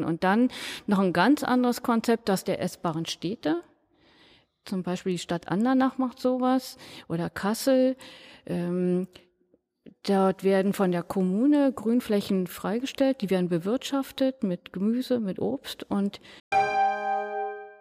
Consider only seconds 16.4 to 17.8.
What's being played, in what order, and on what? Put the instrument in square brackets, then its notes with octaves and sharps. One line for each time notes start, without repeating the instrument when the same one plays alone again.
[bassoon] G#3 [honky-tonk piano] G5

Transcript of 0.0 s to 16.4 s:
Und dann noch ein ganz anderes Konzept, das der essbaren Städte. Zum Beispiel die Stadt Andernach macht sowas oder Kassel. Ähm, dort werden von der Kommune Grünflächen freigestellt, die werden bewirtschaftet mit Gemüse, mit Obst und